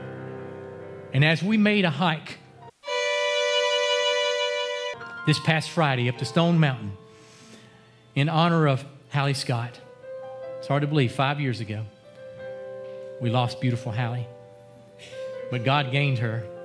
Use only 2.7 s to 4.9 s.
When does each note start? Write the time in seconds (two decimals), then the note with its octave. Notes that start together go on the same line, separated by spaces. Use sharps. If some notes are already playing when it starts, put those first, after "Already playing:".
2.85 B4 D5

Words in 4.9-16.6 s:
this past Friday up to Stone Mountain in honor of Hallie Scott. It's hard to believe, five years ago, we lost beautiful Hallie. But God gained her,